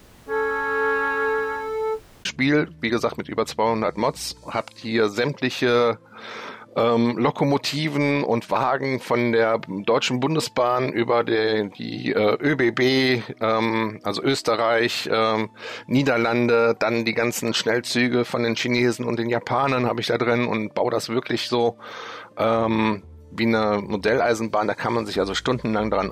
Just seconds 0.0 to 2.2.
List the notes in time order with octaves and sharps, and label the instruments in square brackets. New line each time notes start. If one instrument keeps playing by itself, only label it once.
[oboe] C#4 [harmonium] A4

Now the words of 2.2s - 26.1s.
Spiel, wie gesagt, mit über 200 Mods, habt hier sämtliche ähm, Lokomotiven und Wagen von der Deutschen Bundesbahn über die, die äh, ÖBB, ähm, also Österreich, ähm, Niederlande, dann die ganzen Schnellzüge von den Chinesen und den Japanern habe ich da drin und baue das wirklich so ähm, wie eine Modelleisenbahn. Da kann man sich also stundenlang dran